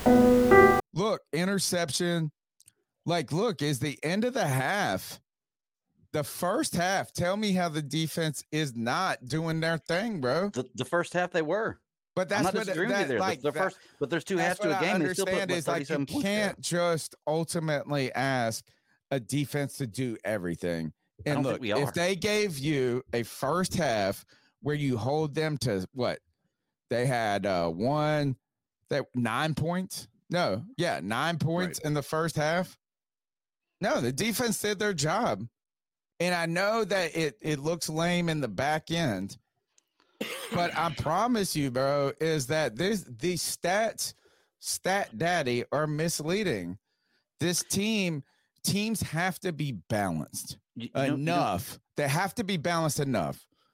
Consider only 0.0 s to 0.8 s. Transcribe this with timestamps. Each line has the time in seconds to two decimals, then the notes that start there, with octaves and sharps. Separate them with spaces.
0.06 B3
0.51 G4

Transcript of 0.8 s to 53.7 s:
Look, interception. Like, look, is the end of the half. The first half, tell me how the defense is not doing their thing, bro. The, the first half they were. But that's I'm not what disagreeing with that, you there. The- like the, that- first, but there's two halves to a I game. They still put understand what, is like you 37 points there. can't just ultimately ask a defense to do everything. Don't And look, if they gave you a first half where you hold them to what they had uh one that nine points. No, yeah, nine points in the first half. No, the defense did their job. And I know that it it looks lame in the back end, but I promise you, bro, is that this these stats, stat daddy, are misleading. This team teams have to be balanced You- you don't- you don't- enough. They have to be balanced enough,